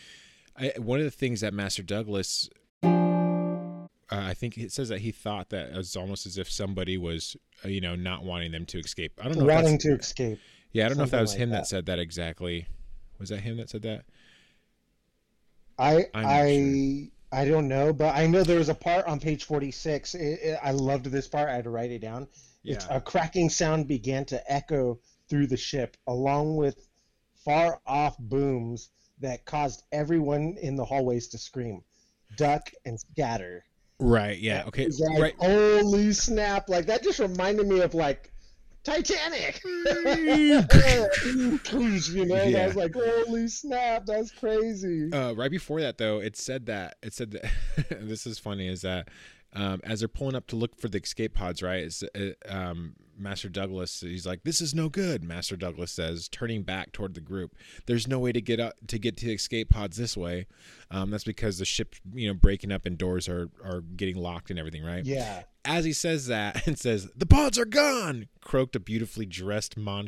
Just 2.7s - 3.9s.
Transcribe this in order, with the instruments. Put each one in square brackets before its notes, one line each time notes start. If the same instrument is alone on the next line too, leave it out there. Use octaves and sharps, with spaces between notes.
[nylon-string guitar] F3 D4 F4 G4 G#5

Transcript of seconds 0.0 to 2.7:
I, one of the things that Master Douglas,